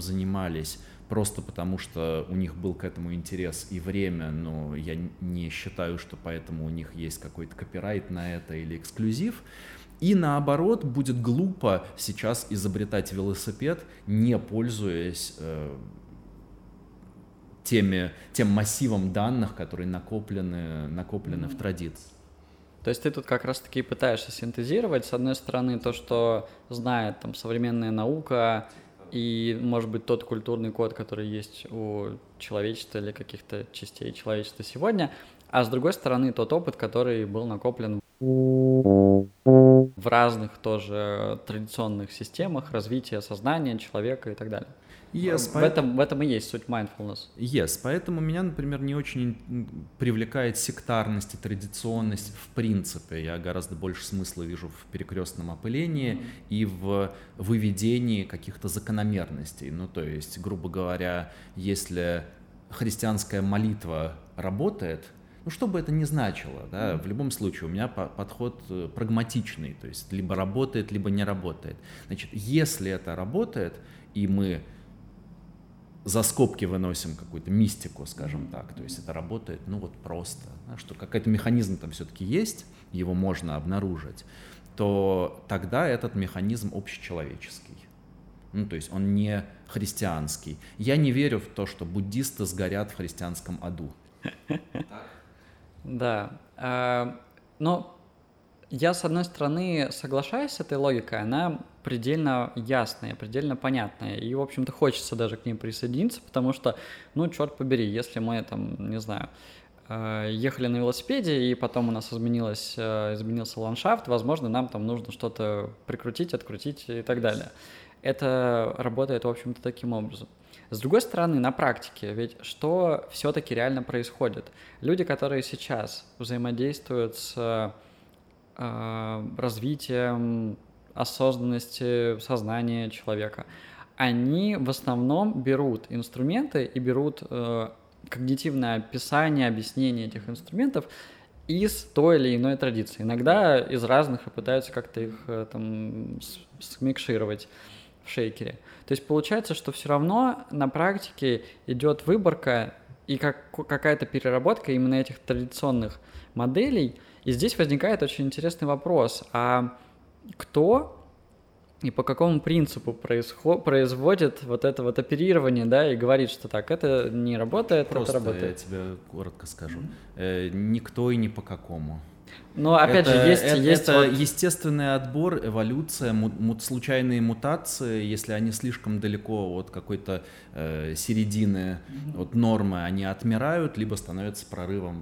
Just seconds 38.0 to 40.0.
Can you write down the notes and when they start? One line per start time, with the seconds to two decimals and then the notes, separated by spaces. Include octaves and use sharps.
38.22 C3
38.84 G2
39.46 C3